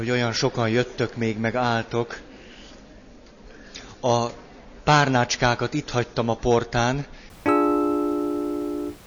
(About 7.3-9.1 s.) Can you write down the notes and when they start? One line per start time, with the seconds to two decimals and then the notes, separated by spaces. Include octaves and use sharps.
7.46 D4 F4 G#4 E6